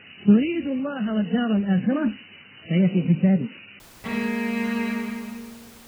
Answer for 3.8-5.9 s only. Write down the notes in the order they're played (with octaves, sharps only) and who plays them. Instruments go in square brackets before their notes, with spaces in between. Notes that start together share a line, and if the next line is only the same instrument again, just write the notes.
[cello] G#3 A#3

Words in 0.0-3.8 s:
تريد الله والدار الآخرة فهي في حسابك